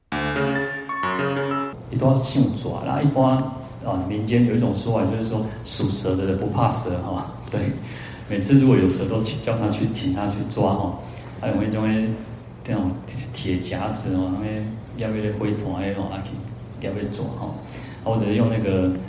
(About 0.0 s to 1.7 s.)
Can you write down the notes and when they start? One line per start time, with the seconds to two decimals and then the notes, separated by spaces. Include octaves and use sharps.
0.12 D2
0.36 C#3
0.55 A6
0.89 C#6
1.03 F#2
1.19 C#3
1.36 C#3
1.51 E6